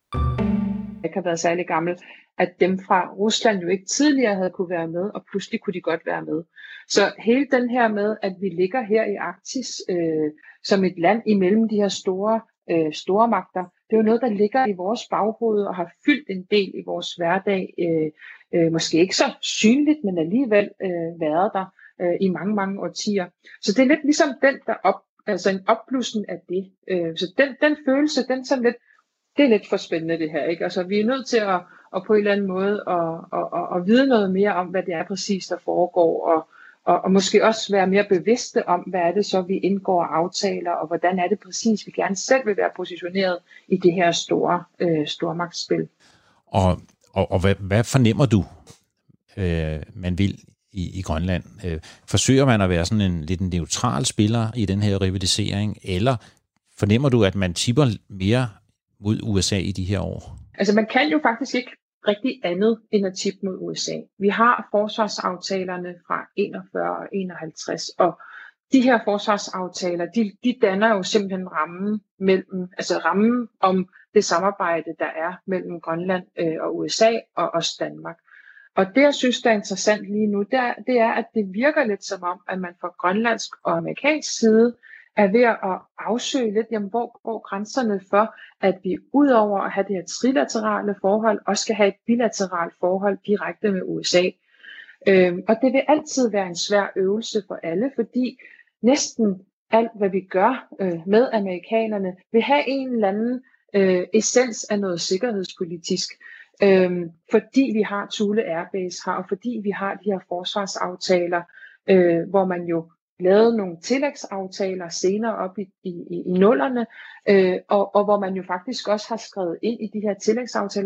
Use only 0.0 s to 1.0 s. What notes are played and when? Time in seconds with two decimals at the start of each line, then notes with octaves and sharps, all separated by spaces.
0.13 D2 B2 D6
0.38 G3 A3